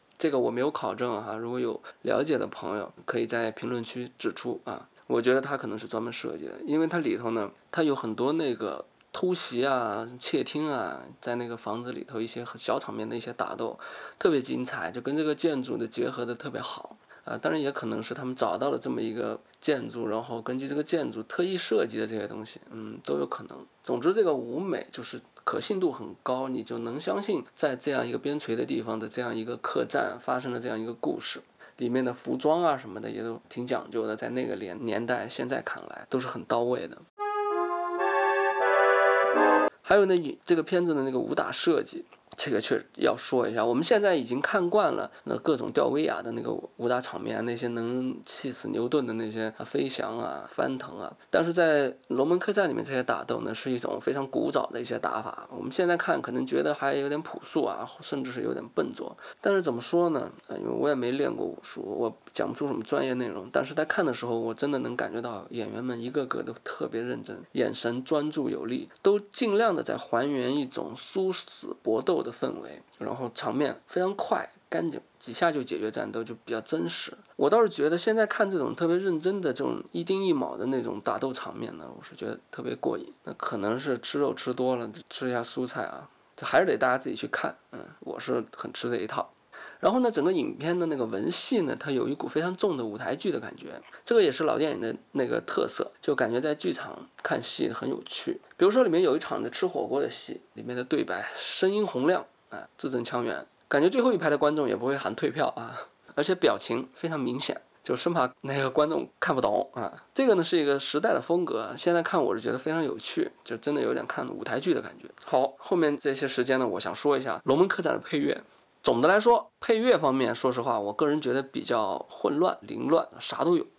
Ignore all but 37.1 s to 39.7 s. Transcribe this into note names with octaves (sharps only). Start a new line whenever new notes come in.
G#4
F4
G4 C#5 A5
G4 B4 C#5 D5 E5
B3 D#4 G#4 C5 C#5 A5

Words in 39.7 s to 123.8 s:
还有呢，这个片子的那个武打设计。这个确要说一下，我们现在已经看惯了那各种吊威亚的那个武打场面，那些能气死牛顿的那些飞翔啊、翻腾啊。但是在《龙门客栈》里面，这些打斗呢，是一种非常古早的一些打法。我们现在看可能觉得还有点朴素啊，甚至是有点笨拙。但是怎么说呢？呃，因为我也没练过武术，我讲不出什么专业内容。但是在看的时候，我真的能感觉到演员们一个个都特别认真，眼神专注有力，都尽量的在还原一种殊死搏斗。的氛围，然后场面非常快、干净，几下就解决战斗，就比较真实。我倒是觉得现在看这种特别认真的这种一丁一卯的那种打斗场面呢，我是觉得特别过瘾。那可能是吃肉吃多了，吃一下蔬菜啊，这还是得大家自己去看。嗯，我是很吃这一套。然后呢，整个影片的那个文戏呢，它有一股非常重的舞台剧的感觉，这个也是老电影的那个特色，就感觉在剧场看戏很有趣。比如说里面有一场的吃火锅的戏，里面的对白声音洪亮，啊，字正腔圆，感觉最后一排的观众也不会喊退票啊，而且表情非常明显，就生怕那个观众看不懂啊。这个呢是一个时代的风格，现在看我是觉得非常有趣，就真的有点看舞台剧的感觉。好，后面这些时间呢，我想说一下《龙门客栈》的配乐。总的来说，配乐方面，说实话，我个人觉得比较混乱、凌乱，啥都有。